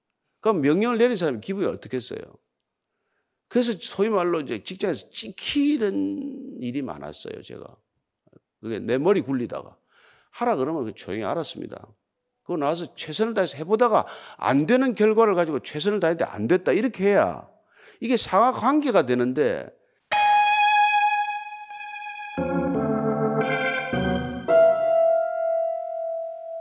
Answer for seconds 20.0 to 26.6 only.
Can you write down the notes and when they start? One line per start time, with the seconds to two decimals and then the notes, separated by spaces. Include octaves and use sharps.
20.13 G#5
21.70 G#5
22.38 E2 F3 C#4
22.74 D3 A3 C4
23.41 C5 F5 G5
23.93 D#2 C3 F#3 B3 G6
24.48 E5 F5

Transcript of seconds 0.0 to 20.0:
그럼 명령을 내린 사람이 기분이 어떻겠어요? 그래서 소위 말로 이제 직장에서 찍히는 일이 많았어요, 제가. 그게 내 머리 굴리다가. 하라 그러면 그 조용히 알았습니다. 그거 나와서 최선을 다해서 해보다가 안 되는 결과를 가지고 최선을 다했는데 안 됐다. 이렇게 해야 이게 상하 관계가 되는데